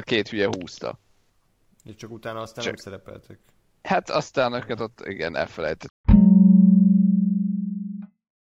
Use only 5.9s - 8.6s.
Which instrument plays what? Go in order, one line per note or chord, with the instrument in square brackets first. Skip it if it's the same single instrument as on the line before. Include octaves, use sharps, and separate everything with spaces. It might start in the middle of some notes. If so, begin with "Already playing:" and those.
[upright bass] F#3 G#3